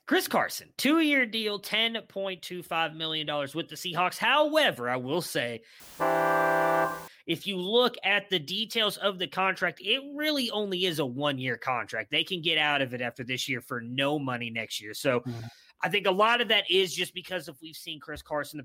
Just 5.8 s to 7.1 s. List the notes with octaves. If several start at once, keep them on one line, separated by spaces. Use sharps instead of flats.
E3 D4 E4 G4 C5 D5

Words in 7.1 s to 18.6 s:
if you look at the details of the contract, it really only is a one-year contract. They can get out of it after this year for no money next year. So Mhm. I think a lot of that is just because if we've seen Chris Carson the